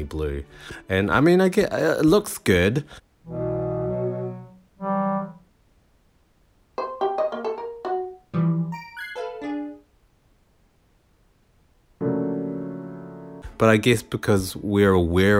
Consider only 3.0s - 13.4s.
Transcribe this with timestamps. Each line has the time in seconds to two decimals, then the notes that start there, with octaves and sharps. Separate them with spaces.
3.24 C2 B2 E3
3.87 F#3
4.79 D3 E3 F#3 G3
6.78 C5
7.01 G4
7.18 D#5
7.32 A#3
7.44 A4
7.58 A#4
7.85 F#4
8.34 E3 F3 G3
8.72 A#5 D7
8.97 F#6 G#6 C7
9.15 A4 B4 F5
9.42 D4 G#4
12.01 C#3 F3 F#3 A3 A#3 D4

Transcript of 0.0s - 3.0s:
blue. And I mean, I get uh, it looks good,